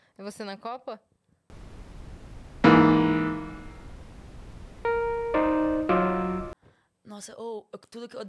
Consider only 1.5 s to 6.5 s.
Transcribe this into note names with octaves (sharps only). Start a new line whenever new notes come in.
G#2 E3 A#3
A#4
D#4 C5 D5
F#3 F4 D#5 D6 E6